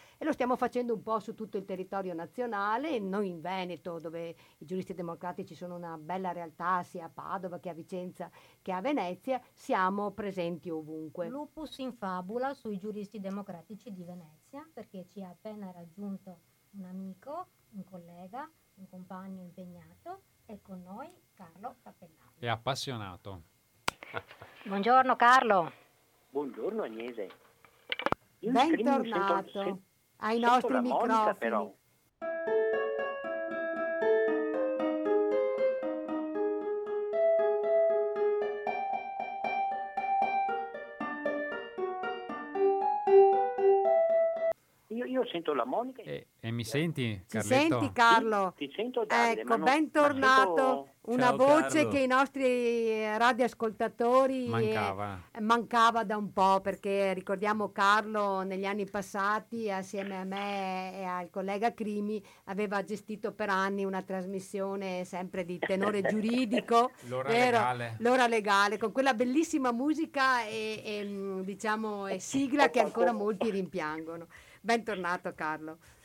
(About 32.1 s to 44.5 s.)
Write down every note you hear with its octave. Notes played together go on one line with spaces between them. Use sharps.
E4
A4
C#5
C#5
E4
E4
E4
A4
D#4
C5
D#4
G#4
C5
C5
D#4
D#4
G#4
G#4
G#4
E5
G#4
E5
G#4
G#4
D5
G5
G5
G5
G5
D5
G5
G5
A#4
D5
D4
D5
A#4
F#4
A#4
D4
G4
G#5
G4
B4
G4
E5
E5
E5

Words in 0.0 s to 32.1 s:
E lo stiamo facendo un po' su tutto il territorio nazionale, noi in Veneto, dove i giuristi democratici sono una bella realtà, sia a Padova che a Vicenza che a Venezia, siamo presenti ovunque. Lupus in fabula sui giuristi democratici di Venezia, perché ci ha appena raggiunto un amico, un collega, un compagno impegnato e con noi Carlo Cappellani. È appassionato. Buongiorno Carlo. Buongiorno Agnese. Io Bentornato sento, ai nostri microfoni.